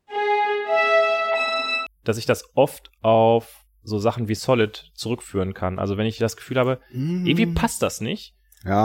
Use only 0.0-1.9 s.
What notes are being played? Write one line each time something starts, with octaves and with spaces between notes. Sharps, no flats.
G#4
E5
E6